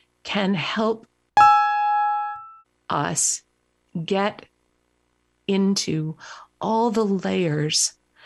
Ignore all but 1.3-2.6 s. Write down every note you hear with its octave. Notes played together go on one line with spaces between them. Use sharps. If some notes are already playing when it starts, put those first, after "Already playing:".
G#5 E6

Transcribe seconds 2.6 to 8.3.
us get into all the layers